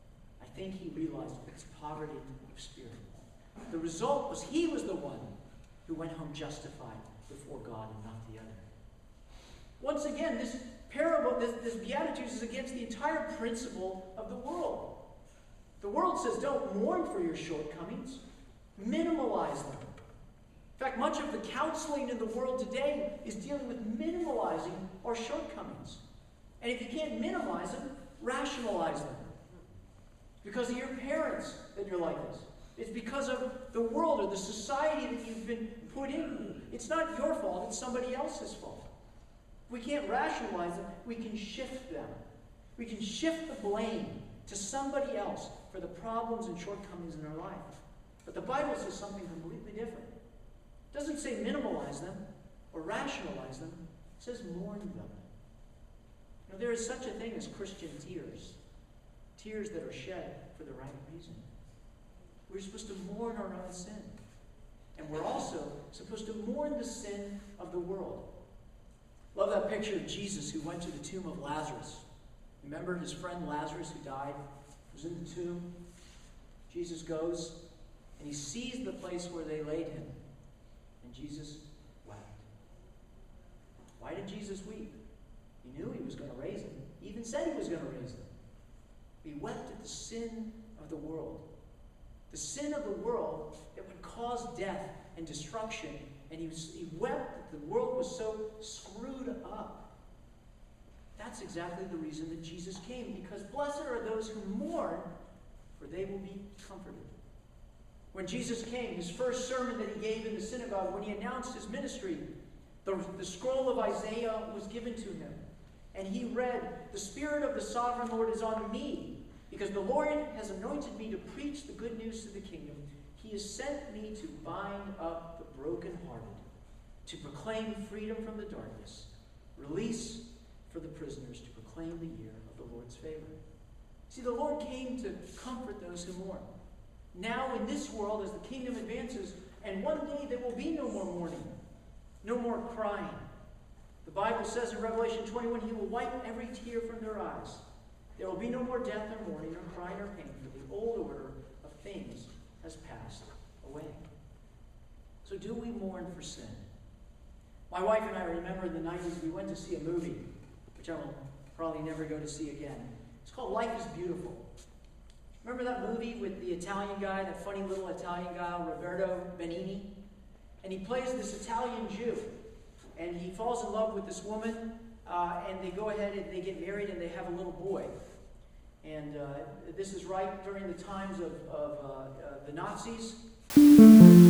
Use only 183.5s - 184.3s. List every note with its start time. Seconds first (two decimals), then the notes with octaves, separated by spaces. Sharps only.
183.57 D4
183.78 A3
184.00 F3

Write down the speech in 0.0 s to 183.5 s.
I think he realized his poverty of spirit. The result was he was the one who went home justified before God and not the other. Once again, this parable, this, this is against the entire principle of the world. The world says don't mourn for your shortcomings, minimalize them. In fact, much of the counseling in the world today is dealing with minimalizing our shortcomings. And if you can't minimize them, rationalize them. Because of your parents that you're like this. It's because of the world or the society that you've been put in. It's not your fault, it's somebody else's fault. If we can't rationalize them, we can shift them. We can shift the blame to somebody else for the problems and shortcomings in our life. But the Bible says something completely different. Doesn't say minimalize them or rationalize them, it says mourn them. Now, there is such a thing as Christian tears, tears that are shed for the right reason. We're supposed to mourn our own sin. And we're also supposed to mourn the sin of the world. Love that picture of Jesus who went to the tomb of Lazarus. Remember his friend Lazarus who died? Was in the tomb. Jesus goes and he sees the place where they laid him. And Jesus wept. Why did Jesus weep? He knew he was going to raise him. He even said he was going to raise him. He wept at the sin of the world. The sin of the world that would cause death and destruction and he, was, he wept that the world was so screwed up. That's exactly the reason that Jesus came, because blessed are those who mourn, for they will be comforted. When Jesus came, his first sermon that he gave in the synagogue, when he announced his ministry, the, the scroll of Isaiah was given to him. And he read, The Spirit of the sovereign Lord is on me, because the Lord has anointed me to preach the good news to the kingdom. He has sent me to bind up the brokenhearted, to proclaim freedom from the darkness, release for the prisoners, to proclaim the year of the Lord's favor. See, the Lord came to comfort those who mourn. Now, in this world, as the kingdom advances, and one day there will be no more mourning, no more crying. The Bible says in Revelation 21 He will wipe every tear from their eyes. There will be no more death, or mourning, or crying, or pain, for the old order of things has passed away. So, do we mourn for sin? My wife and I remember in the 90s we went to see a movie, which I will probably never go to see again. It's called Life is Beautiful. Remember that movie with the Italian guy, that funny little Italian guy, Roberto Benigni? And he plays this Italian Jew. And he falls in love with this woman, uh, and they go ahead and they get married and they have a little boy. And uh, this is right during the times of, of uh, uh the Nazis.